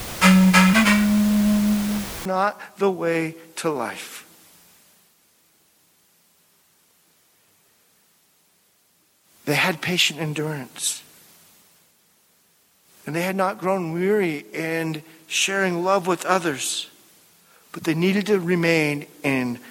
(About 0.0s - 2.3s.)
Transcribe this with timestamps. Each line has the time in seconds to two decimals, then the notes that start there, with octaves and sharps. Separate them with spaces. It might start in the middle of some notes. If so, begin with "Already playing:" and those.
0.22 F#3
0.53 F#3
0.74 A3
0.85 G#3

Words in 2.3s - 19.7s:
not the way to life. They had patient endurance. And they had not grown weary in sharing love with others but they needed to remain in